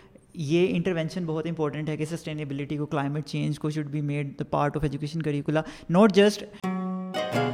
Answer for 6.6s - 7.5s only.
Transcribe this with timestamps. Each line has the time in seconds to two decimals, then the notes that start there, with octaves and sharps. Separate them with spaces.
6.64 F#3
7.14 C5 D#5 F#5
7.32 D2 B2 A3 D4 G#4 F5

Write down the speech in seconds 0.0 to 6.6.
یہ انٹروینشن بہت امپورٹنٹ ہے کہ سسٹینیبلٹی کو کلائمیٹ چینج کو should be made the part of education curricula not just